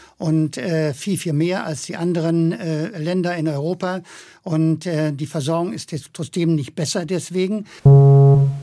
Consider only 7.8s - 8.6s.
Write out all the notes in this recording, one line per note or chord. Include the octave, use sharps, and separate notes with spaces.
C#3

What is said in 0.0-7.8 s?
und äh, viel, viel mehr als die anderen äh, Länder in Europa. Und äh, die Versorgung ist trotzdem nicht besser deswegen.